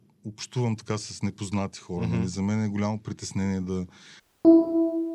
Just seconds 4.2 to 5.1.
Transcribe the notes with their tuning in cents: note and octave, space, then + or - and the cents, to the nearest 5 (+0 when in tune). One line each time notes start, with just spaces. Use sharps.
E4 +0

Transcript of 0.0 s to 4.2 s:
общувам така с непознати хора. Мгм. Нали. За мен е голямо притеснение да,